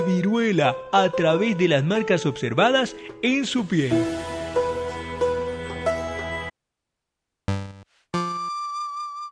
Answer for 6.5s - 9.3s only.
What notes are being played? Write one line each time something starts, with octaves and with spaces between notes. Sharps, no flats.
G2
F3 D6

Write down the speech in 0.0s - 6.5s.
viruela a través de las marcas observadas en su piel.